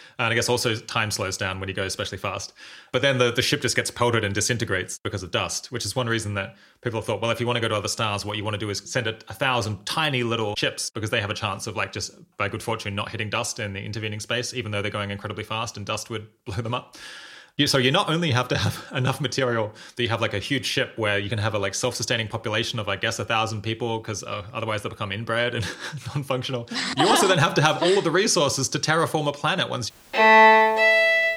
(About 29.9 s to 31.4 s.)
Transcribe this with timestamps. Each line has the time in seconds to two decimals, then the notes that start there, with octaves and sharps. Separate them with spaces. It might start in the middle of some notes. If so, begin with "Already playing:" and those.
30.14 A3
30.76 E5